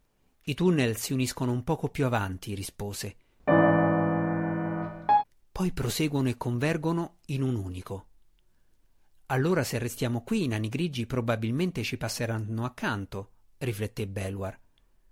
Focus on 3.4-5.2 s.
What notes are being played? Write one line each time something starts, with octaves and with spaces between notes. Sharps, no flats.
A1 G#2 E3 D5
G#5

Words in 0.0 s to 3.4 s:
I tunnel si uniscono un poco più avanti, rispose.